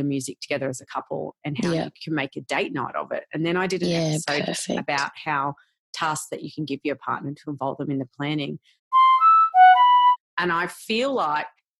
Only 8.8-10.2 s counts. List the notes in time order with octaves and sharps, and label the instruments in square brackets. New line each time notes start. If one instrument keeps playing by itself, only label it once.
[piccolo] C6
E6
F#5
B5